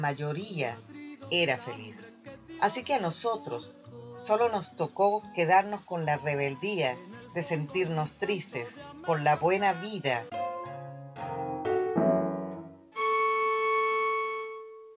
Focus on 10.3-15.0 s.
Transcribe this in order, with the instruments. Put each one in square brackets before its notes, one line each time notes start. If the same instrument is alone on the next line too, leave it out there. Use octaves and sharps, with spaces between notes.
[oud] F4 C5
C#3
F2 C3 D#3
[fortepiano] F#4 [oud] G4 A4
[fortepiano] F#2 E3
[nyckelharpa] A4 C#6